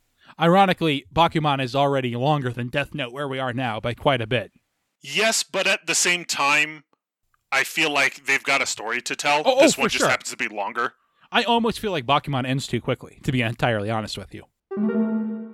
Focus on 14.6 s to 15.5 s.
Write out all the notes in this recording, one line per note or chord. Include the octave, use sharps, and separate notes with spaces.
G4
G#3
A3
A#4
A3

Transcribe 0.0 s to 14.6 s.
ironically bakuman is already longer than death note where we are now by quite a bit Yes, but at the same time, I feel like they've got a story to tell. Oh, oh, this for one just sure. happens to be longer. i almost feel like bakuman ends too quickly to be entirely honest with you